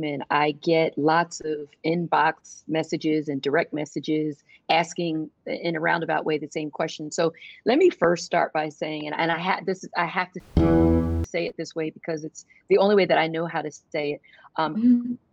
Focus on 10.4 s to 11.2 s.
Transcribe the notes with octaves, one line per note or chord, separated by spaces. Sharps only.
E2 E3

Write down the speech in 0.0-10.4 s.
And I get lots of inbox messages and direct messages asking in a roundabout way the same question. So let me first start by saying, and, and I had this, I have to